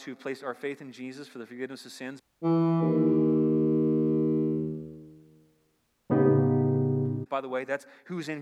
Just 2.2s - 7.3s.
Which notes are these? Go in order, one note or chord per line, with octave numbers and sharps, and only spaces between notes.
E3
D#2
A2 C#3 B3 D#4 G4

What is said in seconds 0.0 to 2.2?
who've placed our faith in Jesus for the forgiveness of sins.